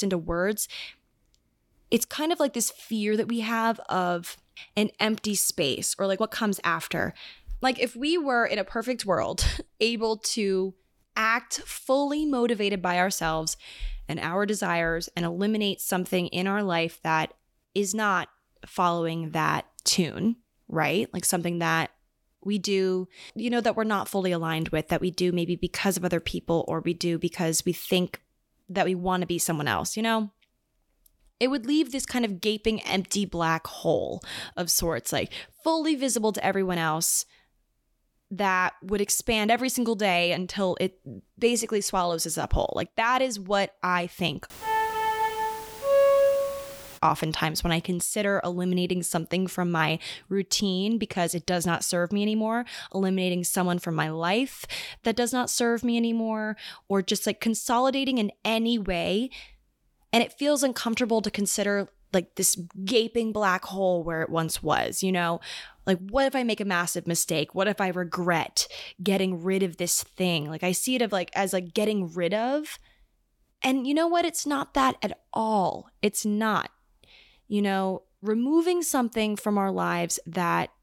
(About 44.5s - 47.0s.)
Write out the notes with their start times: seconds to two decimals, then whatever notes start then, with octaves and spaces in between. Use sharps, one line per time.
44.61 A4
44.92 A4
45.83 C#5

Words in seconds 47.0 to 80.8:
oftentimes when I consider eliminating something from my routine because it does not serve me anymore, eliminating someone from my life that does not serve me anymore, or just like consolidating in any way. And it feels uncomfortable to consider like this gaping black hole where it once was, you know? Like, what if I make a massive mistake? What if I regret getting rid of this thing? Like, I see it of like as like getting rid of. And you know what? It's not that at all. It's not. You know, removing something from our lives that